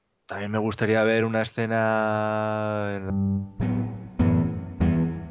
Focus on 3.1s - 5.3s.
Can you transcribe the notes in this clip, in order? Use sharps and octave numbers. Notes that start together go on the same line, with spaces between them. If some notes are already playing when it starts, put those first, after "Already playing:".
Already playing: G2
A2 F#3 B3
F#2 A2 E3 B3
E2 G2 E3 B3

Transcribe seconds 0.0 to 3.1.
también me gustaría ver una escena en